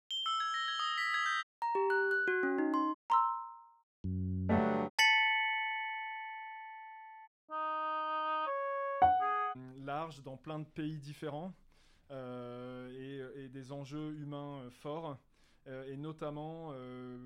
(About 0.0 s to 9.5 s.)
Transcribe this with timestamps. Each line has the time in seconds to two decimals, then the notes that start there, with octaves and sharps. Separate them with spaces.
0.11 G7
0.26 E6
0.40 G#6
0.54 A#6
0.68 G#6
0.79 D#6
0.98 B6
1.14 G#6
1.26 G6
1.62 A#5
1.75 G4
1.90 F#6
2.11 F#6
2.28 F#4
2.43 C#4
2.58 D#4
2.74 C6
3.10 A#5 C6 E6
4.04 F#2
4.49 G2 D3 F#3 A3
4.99 A5 A6 B6 C#7 F#7
7.51 D#4
8.47 C#5
9.02 F#5
9.21 G#4